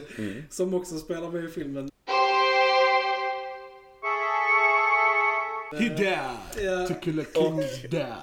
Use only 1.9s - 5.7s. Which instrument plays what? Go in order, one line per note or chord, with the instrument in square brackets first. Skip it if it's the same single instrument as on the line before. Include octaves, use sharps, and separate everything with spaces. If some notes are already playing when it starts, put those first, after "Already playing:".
[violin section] G4 C5 C6
[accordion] G#4 A4 E5 [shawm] C#6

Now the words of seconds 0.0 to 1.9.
Mm. Som också spelar med i filmen.